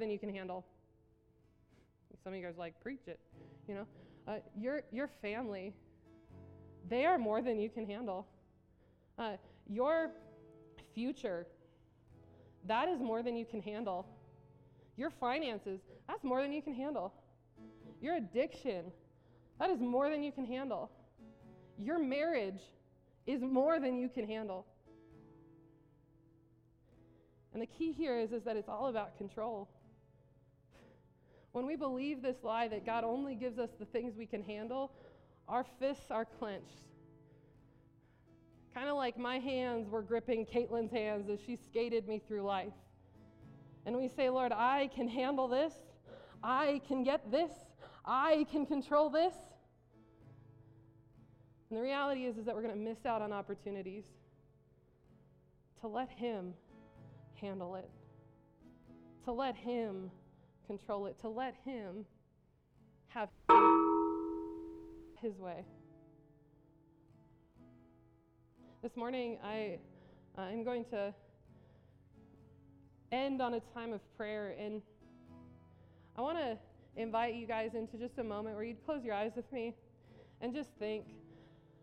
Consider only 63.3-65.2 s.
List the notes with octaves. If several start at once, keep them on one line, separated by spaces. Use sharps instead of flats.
E4 G#4 A#4 A#5 B5 E6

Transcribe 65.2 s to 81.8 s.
His way. This morning, I am going to end on a time of prayer, and I want to invite you guys into just a moment where you'd close your eyes with me and just think.